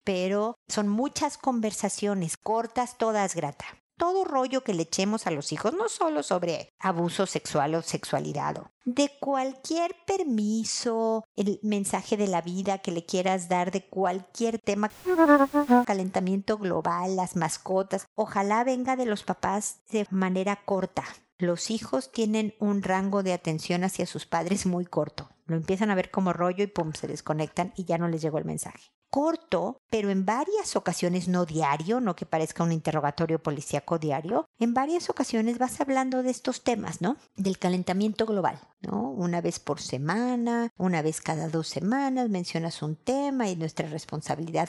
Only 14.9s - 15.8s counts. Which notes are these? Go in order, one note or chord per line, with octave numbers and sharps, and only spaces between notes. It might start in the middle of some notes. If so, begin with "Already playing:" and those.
F#4
E4
D4
C#4
D4
B3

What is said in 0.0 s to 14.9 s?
Pero son muchas conversaciones, cortas, todas grata. todo rollo que le echemos a los hijos, no solo sobre abuso sexual o sexualidad, de cualquier permiso, el mensaje de la vida que le quieras dar, de cualquier tema,